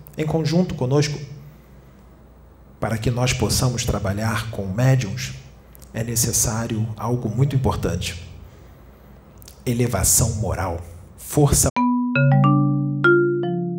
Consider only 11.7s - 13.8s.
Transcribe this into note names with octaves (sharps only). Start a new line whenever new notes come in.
B3
C#3
G3
D4
F4
F3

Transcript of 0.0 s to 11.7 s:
em conjunto conosco, para que nós possamos trabalhar com médiums, é necessário algo muito importante: elevação moral, força